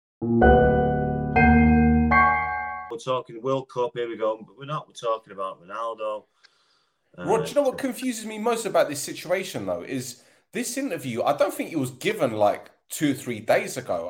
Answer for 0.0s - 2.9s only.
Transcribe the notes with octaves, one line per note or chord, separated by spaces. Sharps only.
A#2
D1 G4 B4 D#5 F#5 F#6
D#2 A#4 F#5 G6 C7 D#7
F#5 G#5 C#6 G6 B6 C7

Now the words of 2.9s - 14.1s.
We're talking World Cup. Here we go, but we're not. We're talking about Ronaldo. Rod, Uh, do you know what confuses me most about this situation though is this interview. I don't think it was given like two or three days ago.